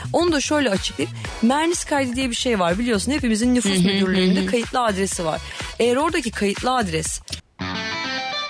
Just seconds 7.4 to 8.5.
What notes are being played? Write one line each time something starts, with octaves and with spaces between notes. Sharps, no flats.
F#2
A3
E4
C4
G5
D5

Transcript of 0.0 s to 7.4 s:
Onu da şöyle açıklayayım. Mernis kaydı diye bir şey var biliyorsun hepimizin nüfus müdürlüğünde kayıtlı adresi var. Eğer oradaki kayıtlı adres